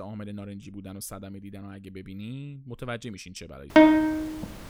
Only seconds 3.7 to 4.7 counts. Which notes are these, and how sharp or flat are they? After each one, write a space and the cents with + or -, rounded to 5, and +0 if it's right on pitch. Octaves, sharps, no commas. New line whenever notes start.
D#4 +0